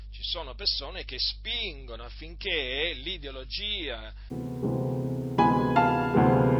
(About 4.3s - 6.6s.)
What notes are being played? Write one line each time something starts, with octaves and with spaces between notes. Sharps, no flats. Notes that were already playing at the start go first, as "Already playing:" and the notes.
Already playing: D2 C3 E3 G#3 B3
D2 C3 E3 G#3 B3
D2 C3 E3 G#3 B3 G#5 B5
F5 A5
D2 C3 E3 G#3 B3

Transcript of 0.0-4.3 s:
ci sono persone che spingono affinché l'ideologia